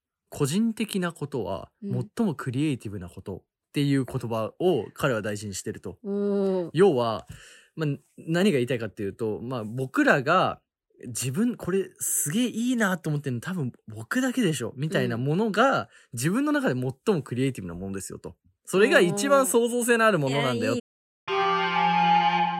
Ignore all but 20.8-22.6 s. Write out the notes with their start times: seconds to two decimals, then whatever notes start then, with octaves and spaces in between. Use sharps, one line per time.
21.28 F3 G4
21.74 G#5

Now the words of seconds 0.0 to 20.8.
個人的なことは、うん最もクリエイティブなことっていう言葉を彼は大事にしてると。要は、まあ、何が言いたいかっていうと、まあ、僕らが自分、これすげえいいなと思ってるの多分僕だけでしょみたいなものが、自分の中で最もクリエイティブなものですよと。それが一番創造性のあるものなんだよと。